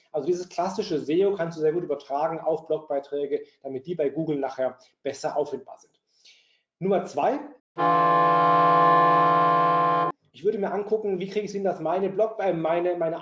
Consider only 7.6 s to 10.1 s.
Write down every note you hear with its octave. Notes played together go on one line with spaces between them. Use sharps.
D3 E3 F4